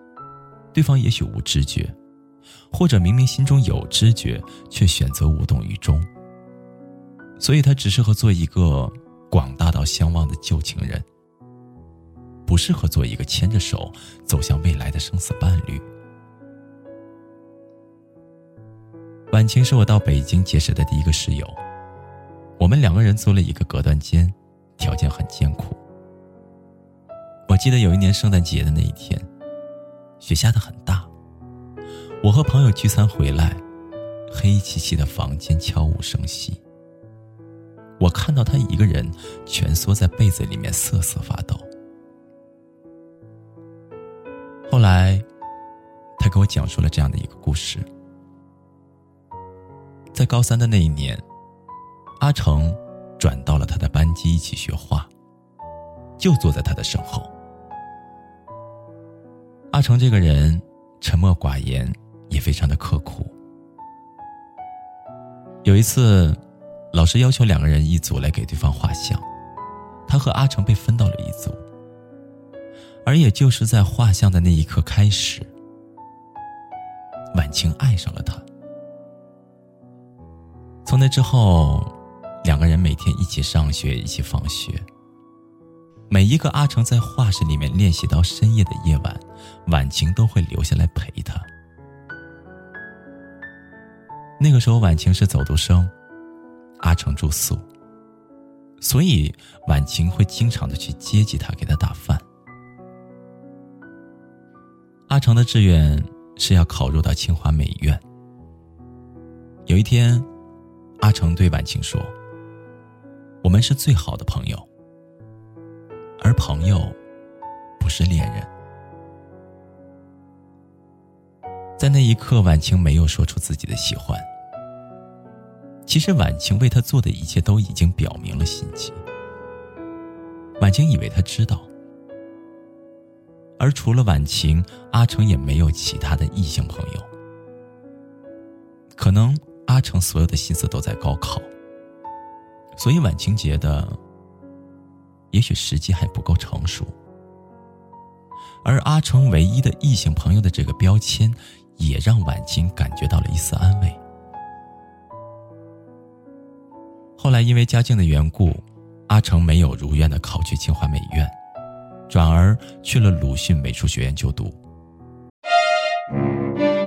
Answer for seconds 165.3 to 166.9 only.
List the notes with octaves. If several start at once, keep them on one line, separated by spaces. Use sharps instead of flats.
D#5 F5 F6
C#2 A2
G3 D4 D5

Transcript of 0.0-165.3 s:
对方也许无知觉，或者明明心中有知觉，却选择无动于衷。所以他只适合做一个广大到相望的旧情人，不适合做一个牵着手走向未来的生死伴侣。”婉晴是我到北京结识的第一个室友，我们两个人租了一个隔断间，条件很艰苦。我记得有一年圣诞节的那一天，雪下的很大，我和朋友聚餐回来，黑漆漆的房间悄无声息。我看到他一个人蜷缩在被子里面瑟瑟发抖。后来，他给我讲述了这样的一个故事。在高三的那一年，阿成转到了他的班级一起学画，就坐在他的身后。阿成这个人沉默寡言，也非常的刻苦。有一次，老师要求两个人一组来给对方画像，他和阿成被分到了一组。而也就是在画像的那一刻开始，婉晴爱上了他。从那之后，两个人每天一起上学，一起放学。每一个阿成在画室里面练习到深夜的夜晚，婉晴都会留下来陪他。那个时候，婉晴是走读生，阿成住宿，所以婉晴会经常的去接济他，给他打饭。阿成的志愿是要考入到清华美院。有一天。阿成对婉晴说：“我们是最好的朋友，而朋友不是恋人。”在那一刻，婉晴没有说出自己的喜欢。其实，婉晴为他做的一切都已经表明了心迹。婉晴以为他知道，而除了婉晴，阿成也没有其他的异性朋友。可能。阿成所有的心思都在高考，所以婉晴觉得，也许时机还不够成熟。而阿成唯一的异性朋友的这个标签，也让婉晴感觉到了一丝安慰。后来因为家境的缘故，阿成没有如愿的考去清华美院，转而去了鲁迅美术学院就读。